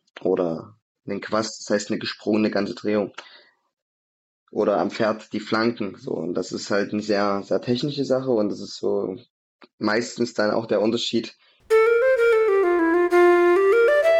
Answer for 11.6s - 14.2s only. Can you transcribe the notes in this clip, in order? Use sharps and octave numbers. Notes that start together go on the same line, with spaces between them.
A4
A#4
C5
A#4
A4
G4
F4
E4
F4
F4
G4
A#4
D5
E5